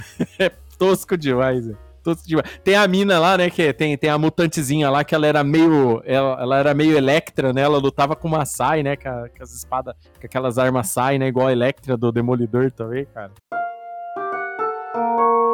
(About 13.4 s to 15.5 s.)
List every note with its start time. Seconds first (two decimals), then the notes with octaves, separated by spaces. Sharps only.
13.52 F5
14.16 G4
14.32 F#5
14.59 A4
14.94 A#3
15.18 C#5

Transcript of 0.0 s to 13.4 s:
É tosco demais, velho. Tem a mina lá, né, que tem, tem a mutantezinha lá, que ela era meio, ela, ela era meio Electra, né, ela lutava com uma sai, né, com, a- com as espadas, com aquelas armas sai, né, igual a Electra do Demolidor também, cara.